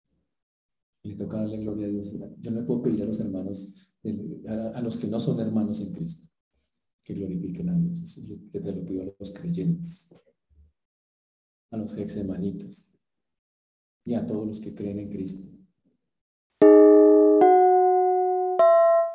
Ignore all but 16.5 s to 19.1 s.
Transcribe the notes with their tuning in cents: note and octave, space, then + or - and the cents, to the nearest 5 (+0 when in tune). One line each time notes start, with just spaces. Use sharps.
D#4 -10 G#4 +0 D#5 +5
F#4 +0 F#5 -25
E5 +25 C6 +0